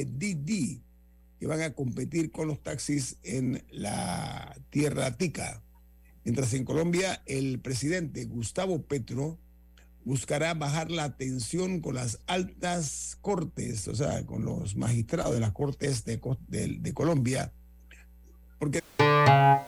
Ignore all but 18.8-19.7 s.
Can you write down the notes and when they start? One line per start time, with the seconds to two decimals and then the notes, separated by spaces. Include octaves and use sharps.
18.99 D3
19.26 C#3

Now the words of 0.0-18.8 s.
Didi que van a competir con los taxis en la tierra tica. Mientras en Colombia el presidente Gustavo Petro buscará bajar la tensión con las altas cortes, o sea, con los magistrados de las cortes de, de, Colombia, porque